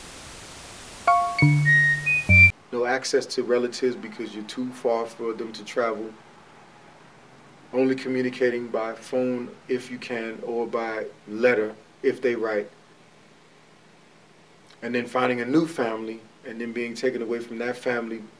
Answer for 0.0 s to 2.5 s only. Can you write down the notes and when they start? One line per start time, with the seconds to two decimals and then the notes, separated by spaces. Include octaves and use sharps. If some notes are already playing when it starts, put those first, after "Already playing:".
1.07 F5 C#6
1.39 D3 C#7
1.66 A#6
2.06 D#7
2.29 F#2 D7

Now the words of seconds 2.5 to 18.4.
no access to relatives because you're too far for them to travel, only communicating by phone if you can or by letter if they write, and then finding a new family and then being taken away from that family,